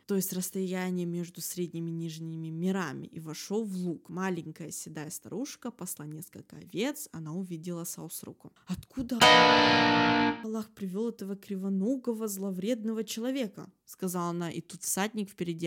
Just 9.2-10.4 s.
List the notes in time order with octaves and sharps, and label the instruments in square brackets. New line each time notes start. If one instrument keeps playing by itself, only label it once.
[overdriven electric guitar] A#3 D4 [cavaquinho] B4 D#5 F#5